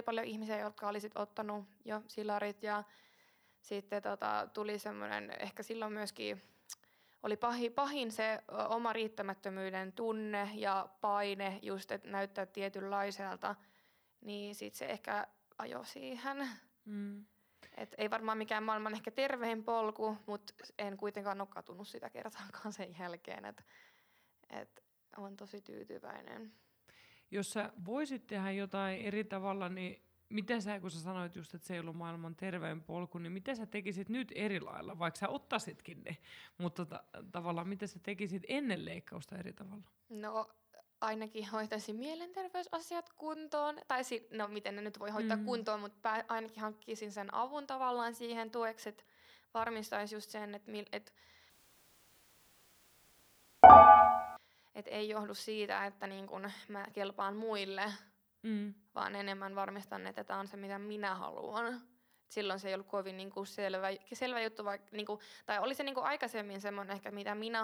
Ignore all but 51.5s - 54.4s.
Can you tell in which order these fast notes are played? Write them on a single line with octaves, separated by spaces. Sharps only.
F#5 A5 D6 G#5 E5